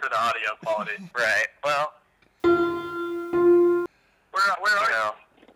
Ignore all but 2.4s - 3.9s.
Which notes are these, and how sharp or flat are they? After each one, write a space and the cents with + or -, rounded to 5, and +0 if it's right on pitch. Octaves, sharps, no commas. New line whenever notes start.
F4 -25
F4 +0